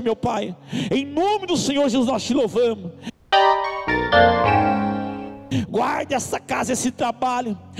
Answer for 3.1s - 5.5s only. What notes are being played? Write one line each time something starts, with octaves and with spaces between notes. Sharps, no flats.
G4 D5 D#5 G5 A#5 B5
C#6
B1 A#4 A6
F2 A#3 D4 C6 A6
G#2 C#4 G5 E7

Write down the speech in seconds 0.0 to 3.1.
meu Pai. Em nome do Senhor Jesus, nós te louvamos.